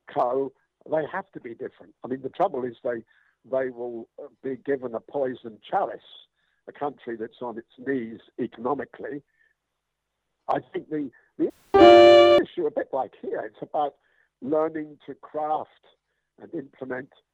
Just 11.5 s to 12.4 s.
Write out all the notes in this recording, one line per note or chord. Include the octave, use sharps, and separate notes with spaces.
G4
F4 D5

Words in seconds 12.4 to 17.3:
issue, a bit like here, it's about learning to craft and implement